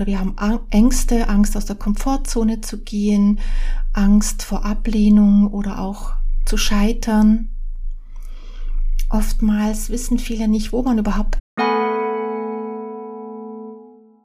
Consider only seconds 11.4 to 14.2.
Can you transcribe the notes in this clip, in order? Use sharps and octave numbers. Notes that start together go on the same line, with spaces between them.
A3 B3 A4 F#5 G#5 B5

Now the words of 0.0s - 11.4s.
wir haben Ängste, Angst aus der Komfortzone zu gehen, Angst vor Ablehnung oder auch zu scheitern. Oftmals wissen viele nicht, wo man überhaupt